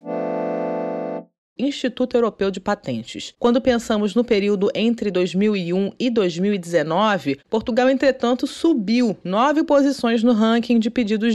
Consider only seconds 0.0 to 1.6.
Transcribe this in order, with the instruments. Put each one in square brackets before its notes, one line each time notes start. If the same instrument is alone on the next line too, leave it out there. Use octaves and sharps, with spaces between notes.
[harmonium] F3 A3 B3 D4